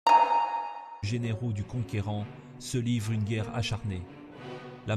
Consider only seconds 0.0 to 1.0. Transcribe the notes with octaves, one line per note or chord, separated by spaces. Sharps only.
G#5 A#5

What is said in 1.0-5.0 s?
généraux du conquérant, se livrent une guerre acharnée. La